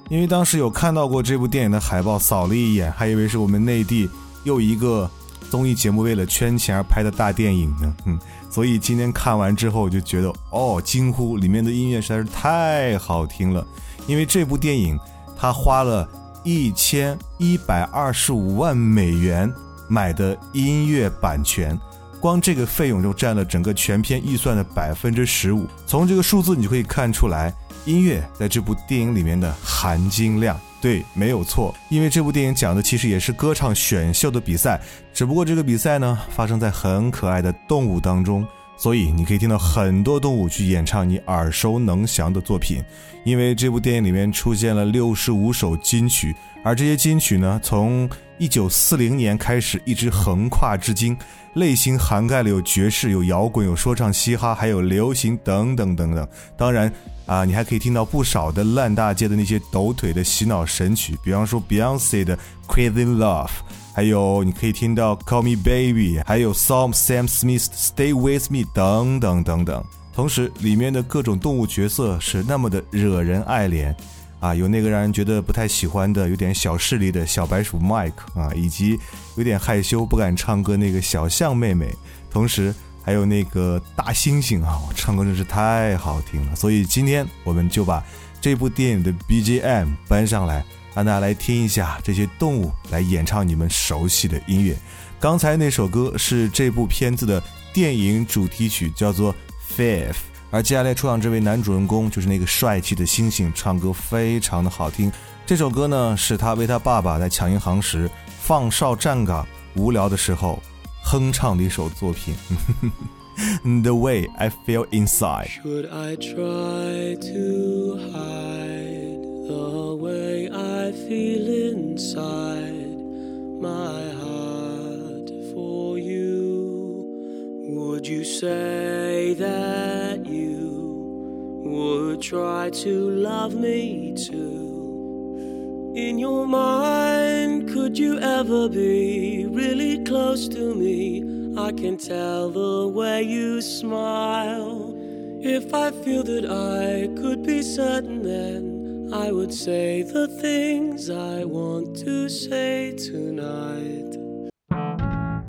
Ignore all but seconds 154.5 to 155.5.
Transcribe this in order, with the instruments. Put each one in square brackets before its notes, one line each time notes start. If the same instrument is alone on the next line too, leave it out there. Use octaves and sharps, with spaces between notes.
[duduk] D3 [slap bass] E3 G#3 A3
[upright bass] A2 F#3 [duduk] C#4
[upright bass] D#1 A1